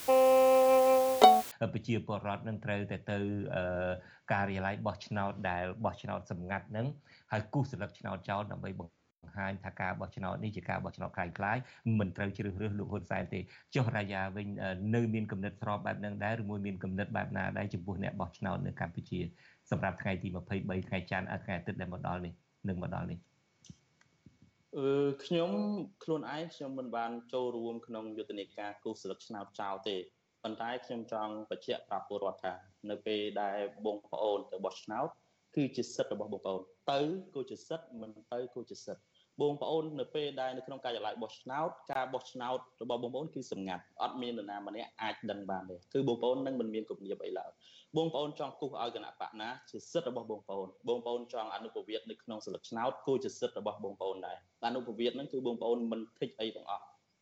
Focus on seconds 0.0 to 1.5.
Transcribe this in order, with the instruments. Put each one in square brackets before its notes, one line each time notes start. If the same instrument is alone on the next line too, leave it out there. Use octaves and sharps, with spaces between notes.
[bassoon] C4
[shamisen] A3 F#5